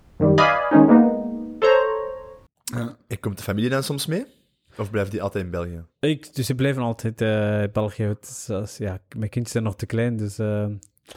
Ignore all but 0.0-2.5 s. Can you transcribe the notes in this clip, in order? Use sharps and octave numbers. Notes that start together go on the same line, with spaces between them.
F#2 D#3 G3
B4 D5 D#5 F5 G#5 B5
D#3 G#3 C#4 D#4
G#3 A#3 B3 D#4
A4 C5 C#5 A#5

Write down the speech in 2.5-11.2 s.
Ja. En komt de familie dan soms mee? Of blijft die altijd in België? Ik, dus ze blijven altijd eh, in België. Het is, als- ja, mijn kinderen zijn nog te klein, dus eh, hebt